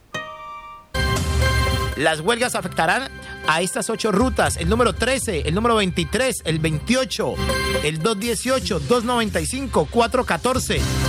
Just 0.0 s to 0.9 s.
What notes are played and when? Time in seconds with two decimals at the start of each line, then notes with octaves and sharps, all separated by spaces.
0.14 D#5 A#5 D6